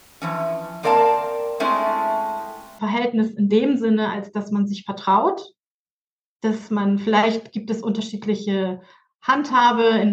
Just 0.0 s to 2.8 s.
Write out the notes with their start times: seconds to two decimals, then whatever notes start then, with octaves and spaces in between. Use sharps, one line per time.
0.22 E3 F3 C#4
0.83 A#3 C4 A#4 D5 F5 A5
1.60 G#3 A3 C4 C#4 E4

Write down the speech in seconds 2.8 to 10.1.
Verhältnis in dem Sinne, als dass man sich vertraut, dass man vielleicht gibt es unterschiedliche Handhabe in